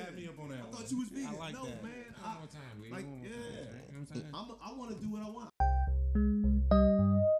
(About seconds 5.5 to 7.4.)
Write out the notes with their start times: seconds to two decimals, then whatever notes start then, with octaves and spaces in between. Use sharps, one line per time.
5.60 C2 G5
5.87 C2
6.15 G#3
6.44 C2
6.71 G3 D#5
6.99 G2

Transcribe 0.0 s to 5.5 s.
Dab me up on that I one. thought you was vegan. I like no, that. man. One more time, we like, one more yeah. time. You know what I'm saying? I'm, I want to do what I want.